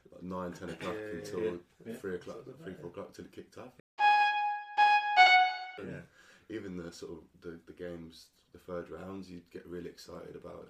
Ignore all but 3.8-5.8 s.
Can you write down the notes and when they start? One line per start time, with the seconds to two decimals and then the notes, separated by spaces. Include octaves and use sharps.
4.00 G#5
4.78 G#5
5.17 F#5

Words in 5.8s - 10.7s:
And Yeah. even the sort of the, the games, the third rounds, you'd get really excited about.